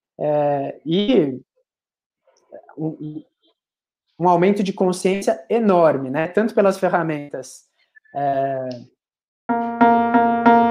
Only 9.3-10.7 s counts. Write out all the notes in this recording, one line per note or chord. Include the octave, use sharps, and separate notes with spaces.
A#3
A#3
A#3
A#3